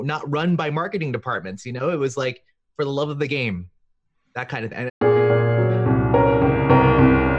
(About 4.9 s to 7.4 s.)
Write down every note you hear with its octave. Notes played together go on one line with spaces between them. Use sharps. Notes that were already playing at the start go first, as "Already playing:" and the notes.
A#2 G#4
A#2
F#3
C2
C#4 A#4
C#2
C2 A#4
C2